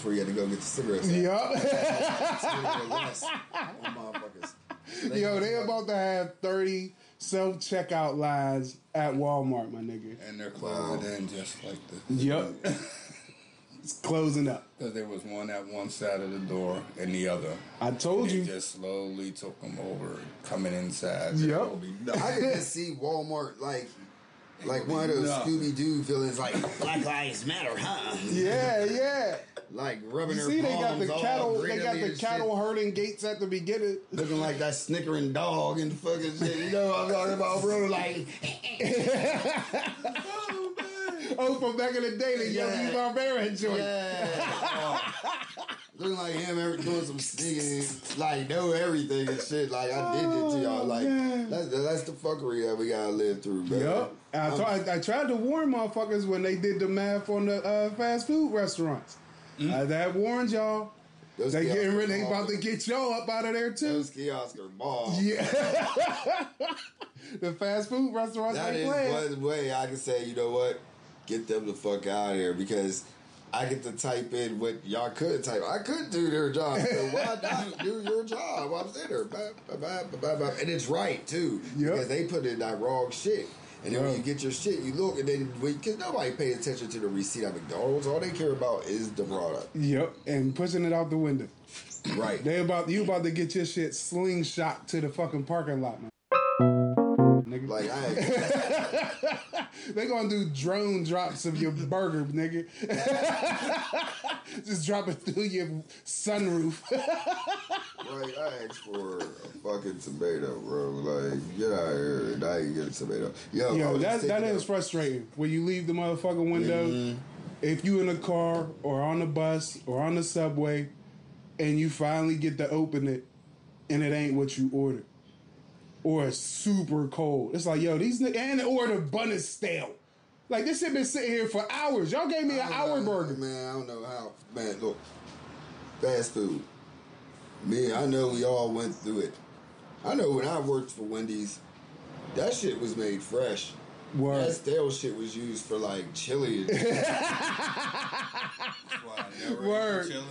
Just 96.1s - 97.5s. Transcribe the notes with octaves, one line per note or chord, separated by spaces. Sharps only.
C5 C#5 D#6 E6
B2 E5
A#3 C#4
C3 A#3 F4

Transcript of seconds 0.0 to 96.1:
where you had to go get the cigarettes. at. Yup. 20 or less on motherfuckers. So Yo, they about to have thirty self checkout lines at Walmart, my nigga. And they're closing in just like the. Yup. it's closing up. Because there was one at one side of the door and the other. I told They you. just slowly took them over, coming inside. Yep. slowly. I could just see Walmart like like one of those No. Scooby Doo villains, like Black Lives Matter, huh? Yeah, yeah. like rubbing You her see, they got the cattle. They got the cattle shit. herding gates at the beginning. looking like that snickering dog and fucking shit. You know what I'm talking about, bro? Like, Oh, from back in the day, the Yeah. Yogi Barbarian joint. yeah. Looking like him doing some sneaking, like know everything and shit. Like I did it to y'all. Like man. that's that's the fuckery that we gotta live through, bro. Yup. I, tried- to warn motherfuckers when they did the math on the uh, fast food restaurants. I that warned y'all. Those They getting ready. They about to get y'all up out of there too. Those kiosks are ball. Yeah. the fast food restaurants That is playing. one way I can say, you know what? Get them the fuck out of here because I get to type in what y'all could type. I could do their job. So why not do your job? I'm sitting there. Bah, bah, bah, bah, bah. And it's right too. Yep. Because they put in that wrong shit. And then when Yeah. you get your shit, you look and then because nobody pays attention to the receipt at McDonald's. All they care about is the product. Yep, and pushing it out the window. Right. They about you about to get your shit slingshot to the fucking parking lot, my